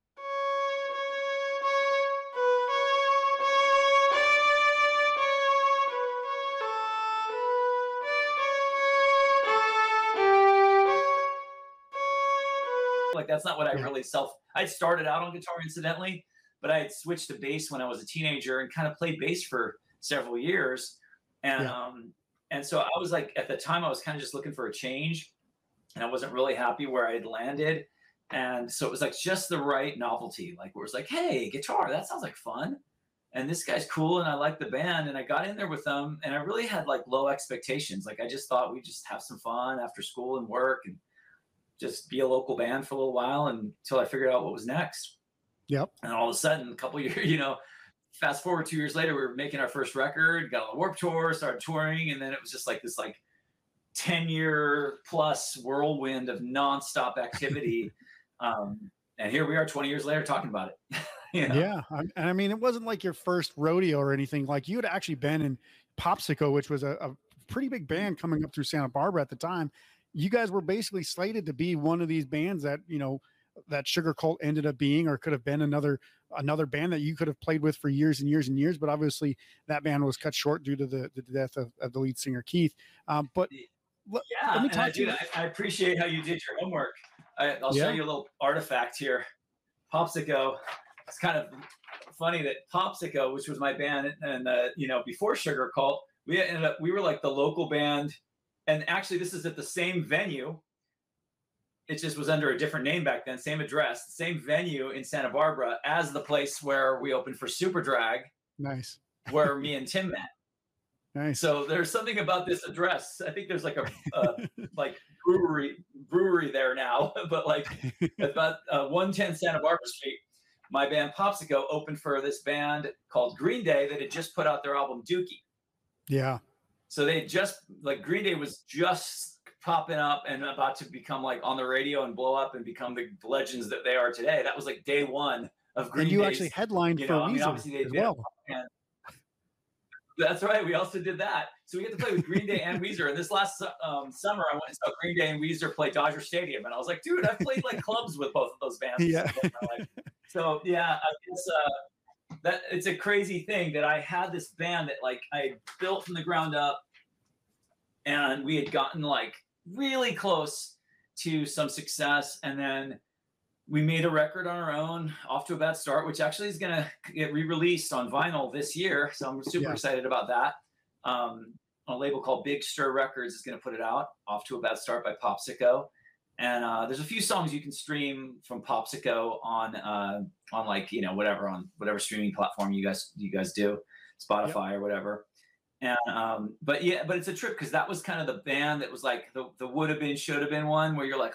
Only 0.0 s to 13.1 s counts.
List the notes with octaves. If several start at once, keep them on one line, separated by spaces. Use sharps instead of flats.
C#5
C#5
C#5
B4
C#5
C#5
D5
C#5
B4
C#5
A4
B4
D5
C#5
C#5
A4
G4
C#5
C#5
B4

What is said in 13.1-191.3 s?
Like, that's not what I really self. I started out on guitar, incidentally, but I had switched to bass when I was a teenager and kind of played bass for several years. And Yeah. um, and so I was like, at the time, I was kind of just looking for a change, and I wasn't really happy where I had landed. And so it was like just the right novelty, like where it's like, hey, guitar, that sounds like fun. And this guy's cool, and I like the band, and I got in there with them, and I really had like low expectations. Like I just thought we'd just have some fun after school and work, and just be a local band for a little while until I figured out what was next. Yep. And all of a sudden, a couple years, you know, fast forward two years later, we were making our first record, got on the Warped Tour, started touring, and then it was just like this like 10 year plus whirlwind of nonstop activity. um, and here we are 20 years later talking about it. you know? Yeah, I- and I mean, it wasn't like your first rodeo or anything. Like you had actually been in Popsicko, which was a, a pretty big band coming up through Santa Barbara at the time. You guys were basically slated to be one of these bands that you know that Sugarcult ended up being, or could have been another another band that you could have played with for years and years and years. But obviously, that band was cut short due to the, the death of, of the lead singer Keith. Um, but let- Yeah, let me and I, talk to you. dude, I, I appreciate how you did your homework. I, I'll Yeah. show you a little artifact here. Popsicko. It's kind of funny that Popsicko, which was my band, and uh, you know before Sugarcult, we ended up we were like the local band, and actually this is at the same venue. it just was under a different name back then, same address, same venue in Santa Barbara as the place where we opened for Superdrag. Nice. Where me and Tim met. Nice. So there's something about this address. I think there's like a, like brewery brewery there now, but like about uh, 110 Santa Barbara Street. My band Popsicko opened for this band called Green Day that had just put out their album Dookie. Yeah. So they just like Green Day was just popping up and about to become like on the radio and blow up and become the legends that they are today. That was like day one of Green Day. And you Day's, actually headlined you for know, I mean, Weezer as well. And that's right. We also did that. So we get to play with Green Day and Weezer. And this last um, summer, I went and saw Green Day and Weezer play Dodger Stadium, and I was like, dude, I've played like clubs with both of those bands. Yeah. So yeah, I guess uh, that it's a crazy thing that I had this band that like I built from the ground up, and we had gotten like really close to some success, and then we made a record on our own, off to a bad start, which actually is going to get re-released on vinyl this year. So I'm super Yeah. excited about that. Um, a label called Big Stir Records is going to put it out. Off to a bad start by Popsicko, and uh, there's a few songs you can stream from Popsicko on uh, on like you know whatever on whatever streaming platform you guys you guys do, Spotify or whatever. And um, but yeah, but it's a trip because that was kind of the band that was like the the would have been should have been one where you're like,